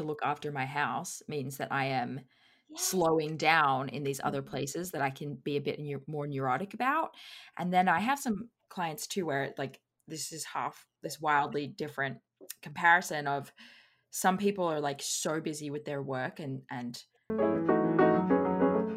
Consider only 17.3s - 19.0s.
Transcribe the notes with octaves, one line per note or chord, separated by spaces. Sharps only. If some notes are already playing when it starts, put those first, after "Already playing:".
Already playing: A3
E4 G#4 C#5
E3
A3 D#4 F#4
E3
A3 D#4 F#4
F#3
C#4 G#4 B4
F#3
C#4 G#4 B4
A3